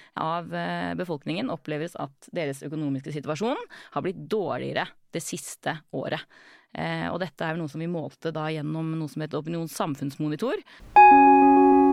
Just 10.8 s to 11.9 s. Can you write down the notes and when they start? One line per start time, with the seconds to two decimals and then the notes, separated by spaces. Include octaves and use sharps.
10.96 F#4 G#5
11.11 C#4
11.27 F#4
11.42 C#4
11.57 F#4
11.72 C#4